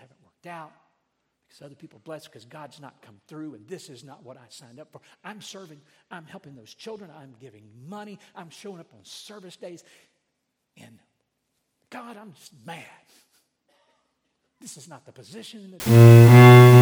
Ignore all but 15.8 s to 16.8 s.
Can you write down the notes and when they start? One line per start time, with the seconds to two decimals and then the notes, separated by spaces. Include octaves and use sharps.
15.88 A#2
16.31 B2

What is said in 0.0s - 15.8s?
haven't worked out, because other people blessed, because God's not come through, and this is not what I signed up for. I'm serving, I'm helping those children, I'm giving money, I'm showing up on service days, and God, I'm just mad. This is not the position in the